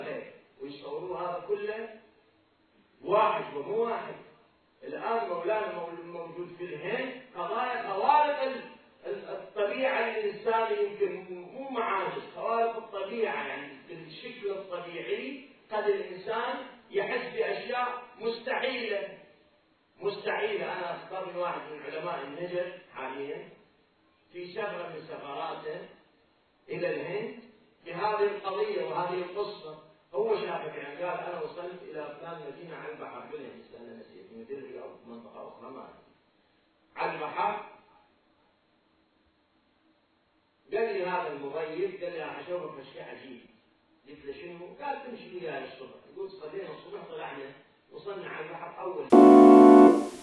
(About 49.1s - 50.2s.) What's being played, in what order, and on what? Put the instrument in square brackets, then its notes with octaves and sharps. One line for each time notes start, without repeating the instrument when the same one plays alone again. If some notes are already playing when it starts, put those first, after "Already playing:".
[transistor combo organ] A3 B3 D4 F4 F#4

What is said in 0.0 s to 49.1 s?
غيب ويصوروا هذا كله واحد ومو واحد. الآن مولانا موجود في الهند قضايا خوارق الطبيعة الإنساني يمكن مو معاجز خوارق الطبيعة يعني بالشكل الطبيعي قد الإنسان يحس بأشياء مستحيلة. مستحيلة. أنا أذكرني واحد من علماء النجد حاليا في سفرة من سفراته إلى الهند في هذه القضية وهذه القصة. هو شافك يعني قال أنا وصلت إلى فلان مدينة على البحر. بالهند أنا نسيت مدري أو منطقة أخرى ما على البحر قال لي هذا المضيف قال لي راح أشوفك شيء عجيب. قلت له شنو؟ قال تمشي وياي الصبح. يقول صلينا الصبح طلعنا وصلنا على البحر أول